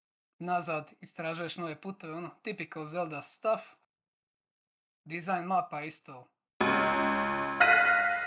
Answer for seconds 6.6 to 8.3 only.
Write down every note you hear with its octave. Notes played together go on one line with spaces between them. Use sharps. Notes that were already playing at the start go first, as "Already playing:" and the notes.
C#2
F5 F6 F#6 A#6 B6 D#7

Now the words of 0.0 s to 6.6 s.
nazad, istražuješ nove puteve, ono, typical Zelda stuff. Dizajn mapa isto